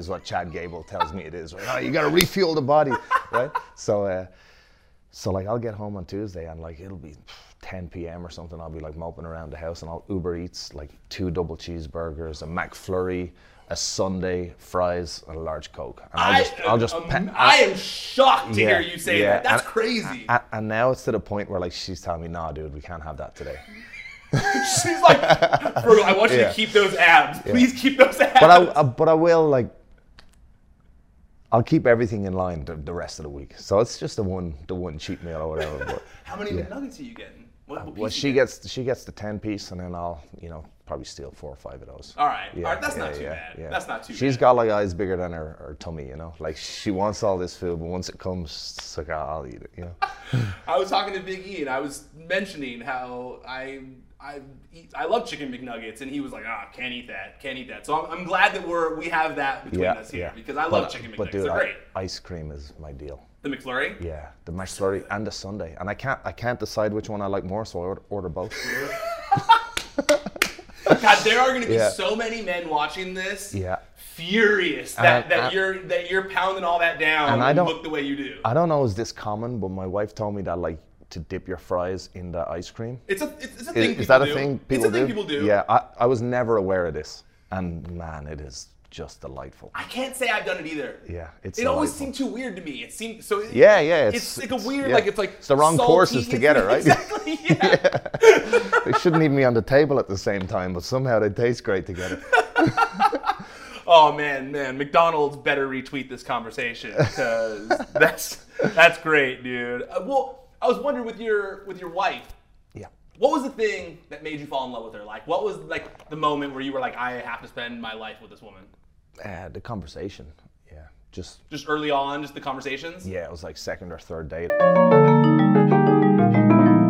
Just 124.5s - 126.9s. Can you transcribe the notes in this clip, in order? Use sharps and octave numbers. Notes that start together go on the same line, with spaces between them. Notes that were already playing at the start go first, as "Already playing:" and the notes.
Already playing: D5
F3 C#5
A#3 C#5
D3 A4
A#3
D#4
G3
D3 G#4
A#3 G4
D#4 G#4
G3
A#2 F4
G#3 D#4
B3 E4
D#4
F3 E4